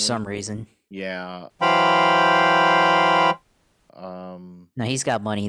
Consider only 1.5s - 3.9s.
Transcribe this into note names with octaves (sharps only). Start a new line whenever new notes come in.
E3 F#3 C5 F5 G5 B5